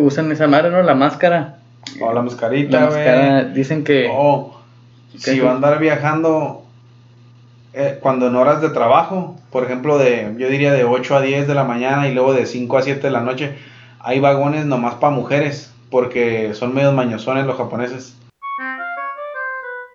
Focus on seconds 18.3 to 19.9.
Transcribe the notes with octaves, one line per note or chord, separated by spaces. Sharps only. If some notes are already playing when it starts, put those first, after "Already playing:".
C#6
C4
F5
C#5
D5
C5
B4